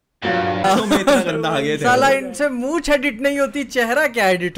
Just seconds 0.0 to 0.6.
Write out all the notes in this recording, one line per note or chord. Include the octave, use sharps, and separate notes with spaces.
G2 A#2 F#3 A#3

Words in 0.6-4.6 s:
में इतना गंदा आ गए थे। साला इनसे मूछ एडिट नहीं होती चेहरा क्या एडिट